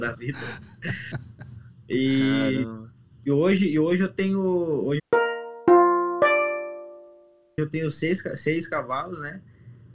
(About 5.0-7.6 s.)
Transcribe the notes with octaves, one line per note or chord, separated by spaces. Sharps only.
A#4
F4
D5